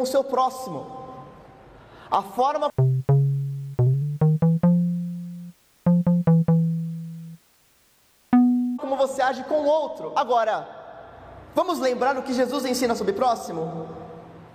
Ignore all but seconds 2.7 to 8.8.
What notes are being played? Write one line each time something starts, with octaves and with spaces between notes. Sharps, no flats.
C3
C#3
B2
C3
C#3
D3
D#3
E3
F3
F3
F3
E3
E3
B3